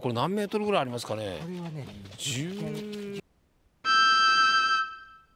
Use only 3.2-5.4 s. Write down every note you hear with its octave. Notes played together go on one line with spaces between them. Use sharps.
E6 G6